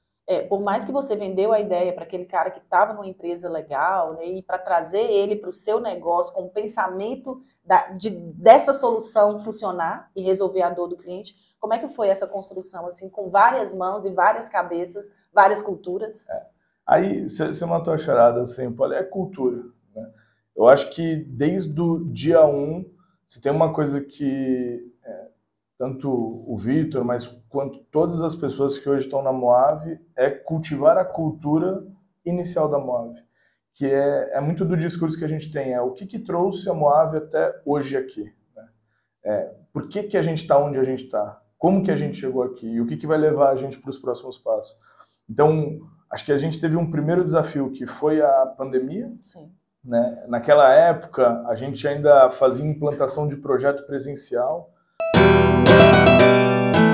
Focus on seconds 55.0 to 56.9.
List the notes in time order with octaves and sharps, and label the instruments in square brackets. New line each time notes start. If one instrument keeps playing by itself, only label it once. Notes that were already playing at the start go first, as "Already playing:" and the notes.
Already playing: [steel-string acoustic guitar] E5
E2 B2 G3
E2 B2 G3 C5
E5
F#5
E5
B2 G3 D5
E3 A3